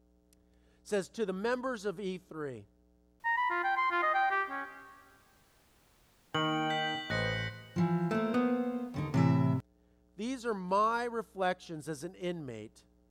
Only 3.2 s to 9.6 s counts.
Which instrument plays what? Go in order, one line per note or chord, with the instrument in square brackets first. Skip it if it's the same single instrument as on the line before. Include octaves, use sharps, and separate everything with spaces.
[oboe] A#5
B5
F4
G5
C6
F4
D#5
G5
G4
C#4
[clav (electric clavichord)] D#3 [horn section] A#3 D#4 G5 [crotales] F#7
[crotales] G6 B6
[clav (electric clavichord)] A1 [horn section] B4 C5 D#5 [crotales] F#6 A#6 C#7
[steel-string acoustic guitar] E3 F3
[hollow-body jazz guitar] A3 [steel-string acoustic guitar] A#3 C5
[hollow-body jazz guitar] B3
[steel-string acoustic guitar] D#2 D3 D#4
[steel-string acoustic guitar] A2 E3 E5 [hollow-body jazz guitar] C3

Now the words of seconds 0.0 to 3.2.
It says, To the members of E3,